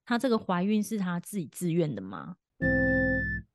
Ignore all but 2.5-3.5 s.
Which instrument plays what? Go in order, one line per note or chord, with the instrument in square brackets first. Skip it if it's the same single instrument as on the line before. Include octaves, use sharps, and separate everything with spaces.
[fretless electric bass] B1 G#2 E3 [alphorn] C4 [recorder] A6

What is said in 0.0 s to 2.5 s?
她这个怀孕是她自己自愿的吗？